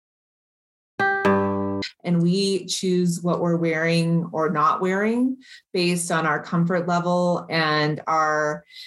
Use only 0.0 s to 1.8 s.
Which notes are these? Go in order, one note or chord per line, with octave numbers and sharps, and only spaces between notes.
G4
G2